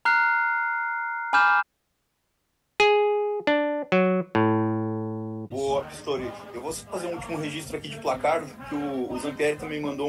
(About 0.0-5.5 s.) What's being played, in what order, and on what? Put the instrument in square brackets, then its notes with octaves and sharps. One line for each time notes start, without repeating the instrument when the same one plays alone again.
[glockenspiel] A#5 F6 F#6 C7
G#5 B5 D6 F6 G6 E7
[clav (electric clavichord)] G#4
D4
F#3
A2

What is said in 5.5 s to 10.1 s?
Boa, Pistori. Eu vou fazer um último registro aqui de placar, que o, o Zampieri também mandou